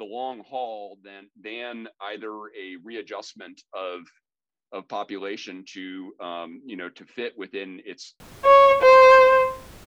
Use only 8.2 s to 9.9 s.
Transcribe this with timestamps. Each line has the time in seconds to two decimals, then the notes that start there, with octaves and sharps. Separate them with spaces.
8.45 C#5
8.82 C5